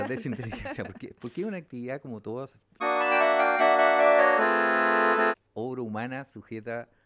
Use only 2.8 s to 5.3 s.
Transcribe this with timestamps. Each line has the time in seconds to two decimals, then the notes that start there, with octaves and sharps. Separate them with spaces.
2.81 A#3 D4 F#4 C#6 D#6
3.00 A5 B5
3.11 G5
3.20 E5 F#5
3.39 F5 G5
3.58 A#3 D4 F#4 E5 F#5
3.78 E5 F#5
3.98 D5 E5
4.18 C#5 D#5
4.37 A3 C4 F4 G#4 A4 B4
5.16 A3 C4 F4 G#4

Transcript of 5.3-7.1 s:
obra humana sujeta